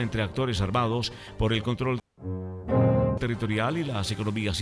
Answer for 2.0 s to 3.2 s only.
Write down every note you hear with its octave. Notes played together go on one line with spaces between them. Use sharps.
F#2
F#1 D#2 A#2 G#3 C4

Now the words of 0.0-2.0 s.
entre actores armados por el control